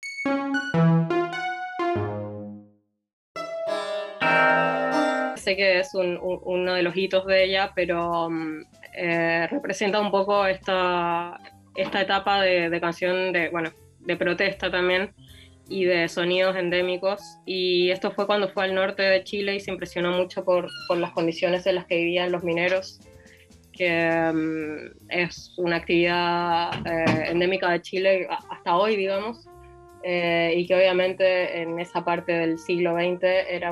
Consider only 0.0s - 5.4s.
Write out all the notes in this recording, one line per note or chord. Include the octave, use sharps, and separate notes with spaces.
C#7
C#4
F#6
E3
F4
F#5
F4
G#2
E5
G3 G#3 E4
E2 B2 D#3 C4 A#4 E5
E2
D4 D#4